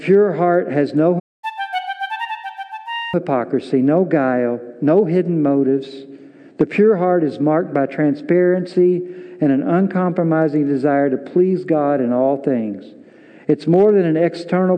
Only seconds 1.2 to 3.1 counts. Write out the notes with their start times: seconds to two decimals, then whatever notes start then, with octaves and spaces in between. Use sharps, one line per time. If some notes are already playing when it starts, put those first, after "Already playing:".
1.44 A5
1.58 G5
1.73 F#5
1.87 G5
2.00 G5
2.10 A5
2.19 A#5
2.29 A5
2.44 G5
2.57 G5
2.71 A5
2.86 A#5